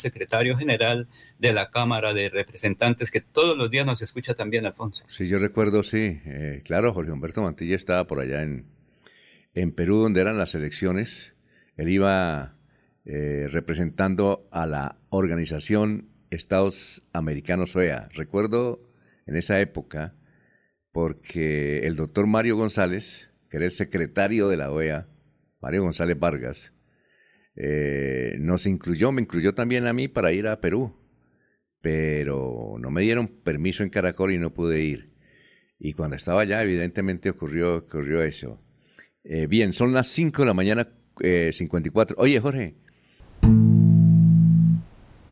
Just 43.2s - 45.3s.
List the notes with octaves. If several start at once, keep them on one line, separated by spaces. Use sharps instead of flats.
A2 E3